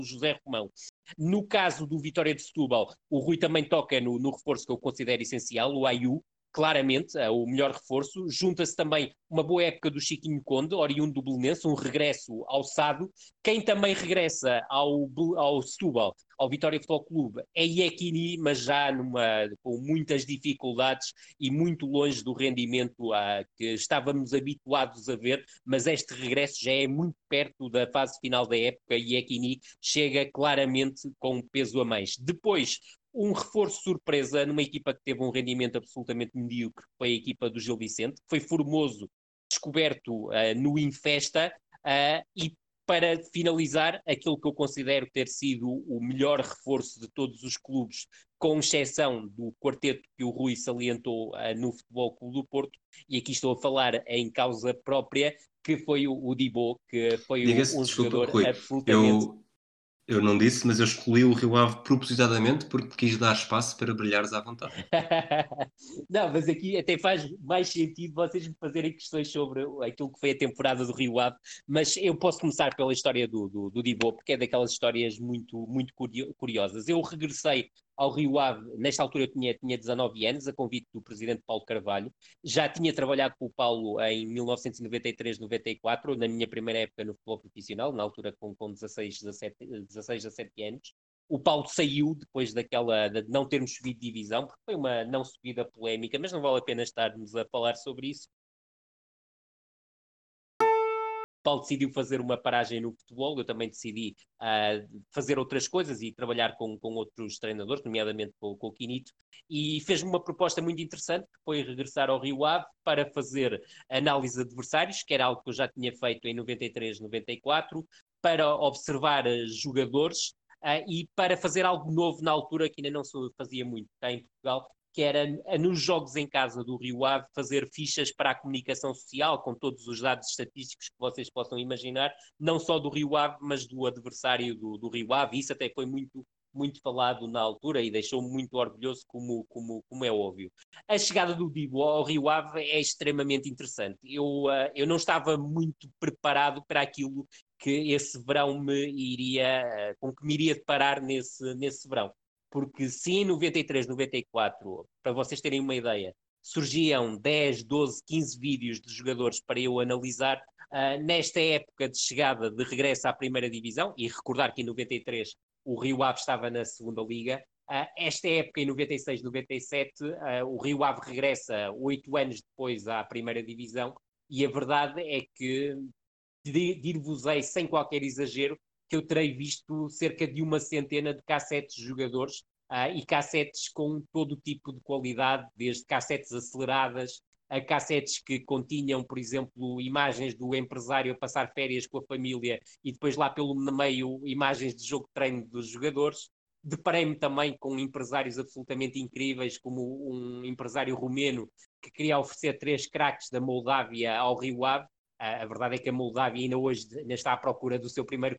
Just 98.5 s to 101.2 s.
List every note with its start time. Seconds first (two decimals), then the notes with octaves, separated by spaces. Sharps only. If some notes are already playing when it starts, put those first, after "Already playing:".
100.60 A4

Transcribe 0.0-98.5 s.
José Romão. No caso do Vitória de Setúbal, o Rui também toca no, no reforço que eu considero essencial, o Ayu, claramente é o melhor reforço. Junta-se também uma boa época do Chiquinho Conde, oriundo do Belenense, um regresso ao Sado. Quem também regressa ao, ao Setúbal, ao Vitória Futebol Clube, é Iekini, mas já numa, com muitas dificuldades e muito longe do rendimento a, que estávamos habituados a ver, mas este regresso já é muito perto da fase final da época e Iekini chega claramente com peso a mais. Depois, um reforço surpresa numa equipa que teve um rendimento absolutamente medíocre, foi a equipa do Gil Vicente, foi Formoso descoberto uh, no Infesta uh, e para finalizar, aquilo que eu considero ter sido o melhor reforço de todos os clubes, com exceção do quarteto que o Rui salientou uh, no Futebol Clube do Porto, e aqui estou a falar em causa própria, que foi o, o Dibo, que foi um, um desculpa, jogador Rui, absolutamente... Eu eu não disse, mas eu escolhi o Rio Ave propositadamente porque quis dar espaço para brilhares à vontade. não, mas aqui até faz mais sentido vocês me fazerem questões sobre aquilo que foi a temporada do Rio Ave, mas eu posso começar pela história do, do, do porque é daquelas histórias muito, muito curiosas. Eu regressei ao Rio Ave, nesta altura eu tinha, tinha 19 anos, a convite do presidente Paulo Carvalho. Já tinha trabalhado com o Paulo em 1993-94, na minha primeira época no futebol profissional, na altura com, com 16, 17, 16, 17 anos. O Paulo saiu depois daquela de não termos subido divisão, porque foi uma não subida polémica, mas não vale a pena estarmos a falar sobre isso.